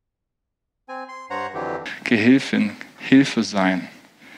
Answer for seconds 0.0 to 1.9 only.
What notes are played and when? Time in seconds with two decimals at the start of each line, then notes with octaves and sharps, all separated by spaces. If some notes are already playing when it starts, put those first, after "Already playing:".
0.89 C4 G#5
1.08 C6
1.30 G2 C5 C#5 F#5 A#5
1.54 F2 D3 E3 F#3 G4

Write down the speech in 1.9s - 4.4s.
Gehilfin, Hilfe sein.